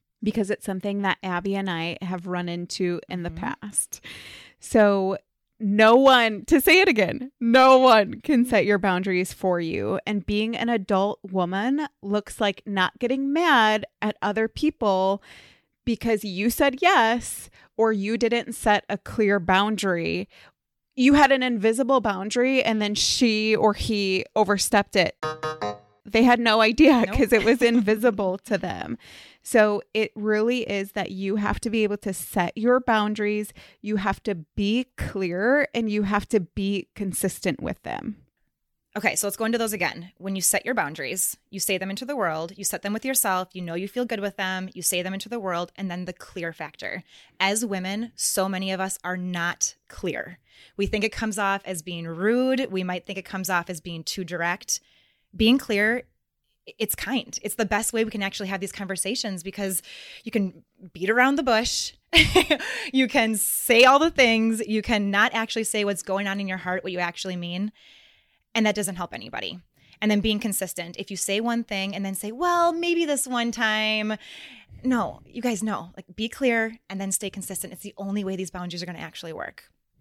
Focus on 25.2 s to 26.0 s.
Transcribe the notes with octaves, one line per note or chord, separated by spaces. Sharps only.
D#3
D#3
G#2